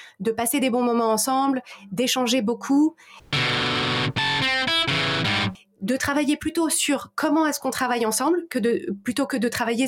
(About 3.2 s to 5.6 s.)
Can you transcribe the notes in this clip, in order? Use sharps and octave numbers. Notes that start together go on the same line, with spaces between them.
B2 D3
C#3 A5
C4
E4
C#3 E3
G#2 G3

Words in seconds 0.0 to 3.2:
de passer des bons moments ensemble, d'échanger beaucoup